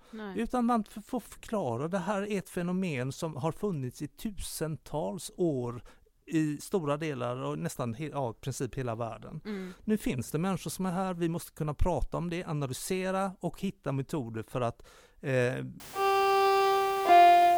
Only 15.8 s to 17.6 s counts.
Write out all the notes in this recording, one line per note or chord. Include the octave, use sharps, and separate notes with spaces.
G4
F4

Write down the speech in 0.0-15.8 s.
Nej. Utan man får förklara det här är ett fenomen som har funnits i tusentals år i stora delar och nästan ja, i princip hela världen. Mm. Nu finns det människor som är här, vi måste kunna prata om det, analysera och hitta metoder för att eh,